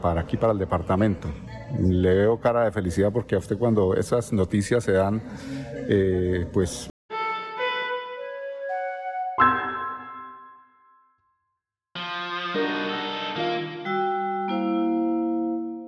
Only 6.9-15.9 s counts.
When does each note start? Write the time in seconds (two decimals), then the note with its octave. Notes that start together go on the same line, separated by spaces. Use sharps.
7.12 A4
7.58 B4
8.17 C#5
8.69 F#5
9.38 C6 E6 G#6
11.96 F3
12.54 G3 D4 D#4 F#4 A#4
12.89 D#4 A4
13.36 D#3 A#3 F4 F5
13.85 G3 F#4 G5 E6
14.48 A#3 E4 C5 F5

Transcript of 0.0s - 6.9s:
para aquí, para el departamento. Le veo cara de felicidad porque a usted cuando esas noticias se dan, eh, pues